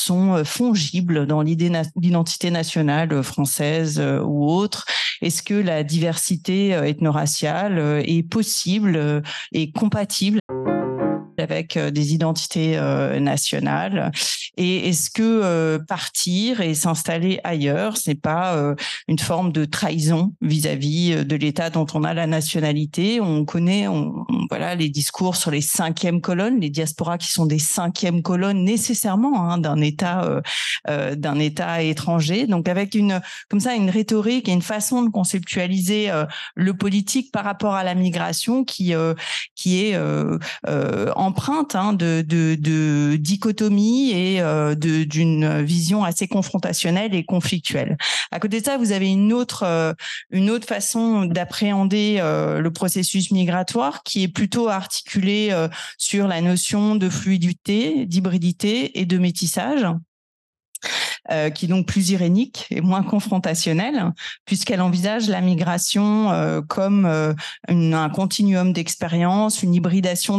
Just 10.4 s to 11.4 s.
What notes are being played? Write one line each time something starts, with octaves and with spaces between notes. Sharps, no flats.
C3
D#3 G#3 C#4 F4
C3
D#3 G#3 C#4 F4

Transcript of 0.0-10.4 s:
sont fongibles dans l'idée l'identité nationale française ou autre? Est-ce que la diversité ethno-raciale est possible euh, est compatible